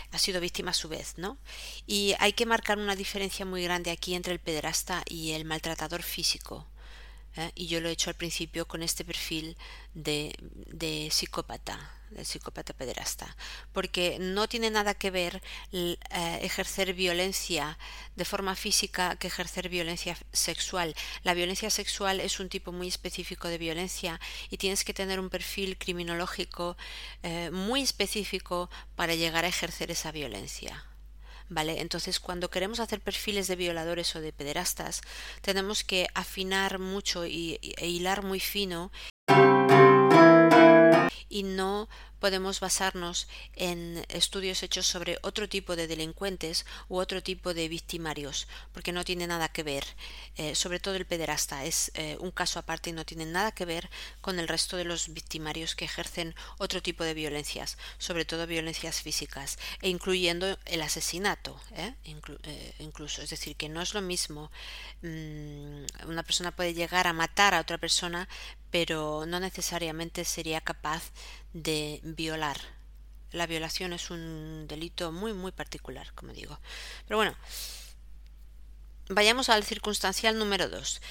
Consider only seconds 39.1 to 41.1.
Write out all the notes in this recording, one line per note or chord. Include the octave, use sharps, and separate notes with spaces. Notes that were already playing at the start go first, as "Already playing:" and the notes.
C#3 G3 C4 G4
C#3 G3 C4 G4
E3 A#3 E4
E3 A#3 E4
F3 C4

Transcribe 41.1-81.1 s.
y no podemos basarnos en estudios hechos sobre otro tipo de delincuentes u otro tipo de victimarios, porque no tiene nada que ver. Eh, sobre todo el pederasta es eh, un caso aparte y no tiene nada que ver con el resto de los victimarios que ejercen otro tipo de violencias, sobre todo violencias físicas, e incluyendo el asesinato, ¿eh? Inclu incluso. Es decir, que no es lo mismo. Mm, una persona puede llegar a matar a otra persona, pero no necesariamente sería capaz de violar. La violación es un delito muy muy particular, como digo. Pero bueno, vayamos al circunstancial número 2.